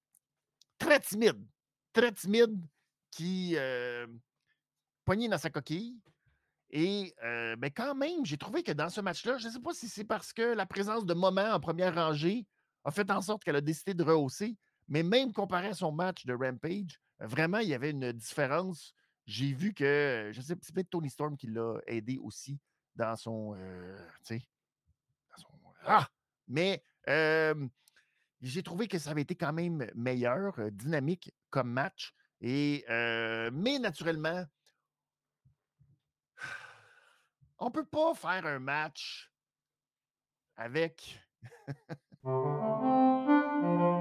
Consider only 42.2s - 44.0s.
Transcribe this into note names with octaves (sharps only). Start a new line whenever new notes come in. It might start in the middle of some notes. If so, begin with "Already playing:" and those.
C3
D3
A3
C4
D4
F3
F3